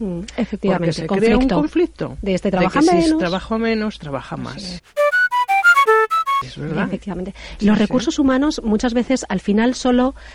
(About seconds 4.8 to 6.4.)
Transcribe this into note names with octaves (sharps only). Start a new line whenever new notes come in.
D5
F#6
B5
G5
F6
C#6
A4
E6
C#6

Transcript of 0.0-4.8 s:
Mm, efectivamente. se crea un conflicto. De este trabaja menos. Si trabaja menos, trabaja más.